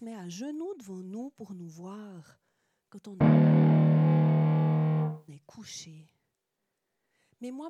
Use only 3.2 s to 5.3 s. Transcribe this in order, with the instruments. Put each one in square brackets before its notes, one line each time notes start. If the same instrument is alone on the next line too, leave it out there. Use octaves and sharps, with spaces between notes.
[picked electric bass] D#3 G3 A#3